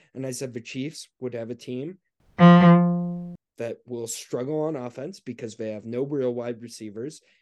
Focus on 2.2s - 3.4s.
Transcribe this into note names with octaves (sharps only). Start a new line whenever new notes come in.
F3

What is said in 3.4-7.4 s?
that will struggle on offense because they have no real wide receivers